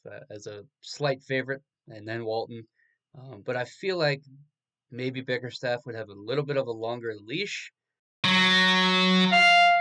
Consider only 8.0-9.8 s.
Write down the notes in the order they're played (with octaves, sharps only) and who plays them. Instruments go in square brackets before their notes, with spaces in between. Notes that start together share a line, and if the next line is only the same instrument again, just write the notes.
[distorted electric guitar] F#3
[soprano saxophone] F5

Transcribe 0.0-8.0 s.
uh, as a slight favorite and then Walton. Um, but I feel like maybe Bickerstaff would have a little bit of a longer leash